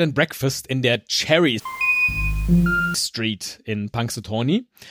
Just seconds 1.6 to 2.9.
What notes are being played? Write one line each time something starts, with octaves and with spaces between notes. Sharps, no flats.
C6
D#7
G#1
F3
F6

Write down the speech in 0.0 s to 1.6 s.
and Breakfast in der Cherry